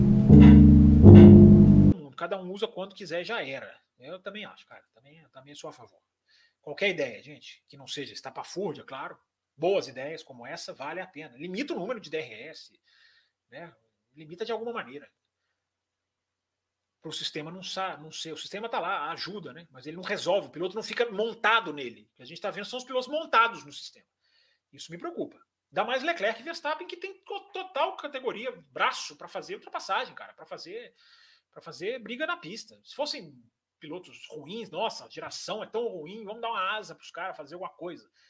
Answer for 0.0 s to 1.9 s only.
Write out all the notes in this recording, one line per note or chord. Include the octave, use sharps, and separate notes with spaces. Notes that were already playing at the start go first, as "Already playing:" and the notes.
Already playing: C2 C3 F3 G#3
D#2 D3 G#3
G1 G2 F3 G#3